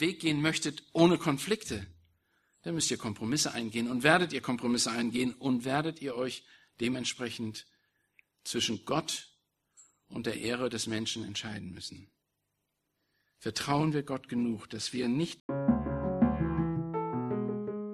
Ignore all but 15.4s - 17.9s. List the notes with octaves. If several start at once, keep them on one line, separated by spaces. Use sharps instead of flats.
C#3
D2
C#3
F#3
D2
E3
E3
E3
A4
B2
G#3
G#3
G#3